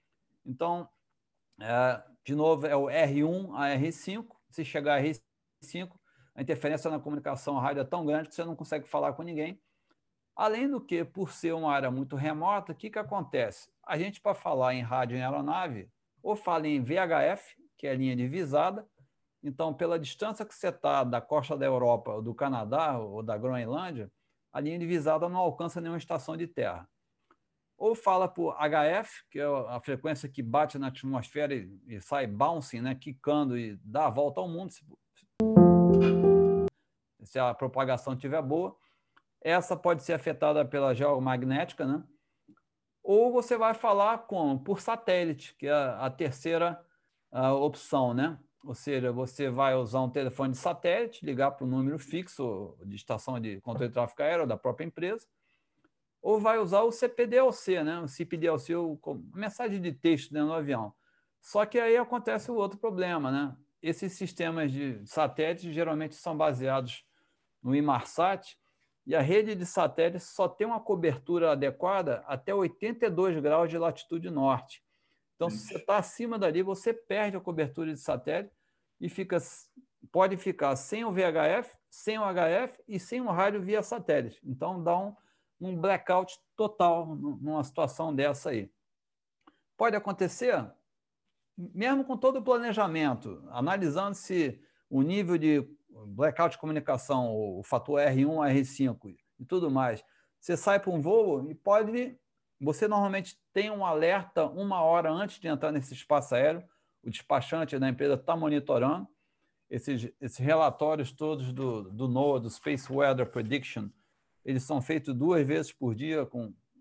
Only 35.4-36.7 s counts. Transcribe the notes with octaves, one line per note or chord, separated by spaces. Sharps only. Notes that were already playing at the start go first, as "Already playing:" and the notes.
Already playing: A3
F3
G4
G4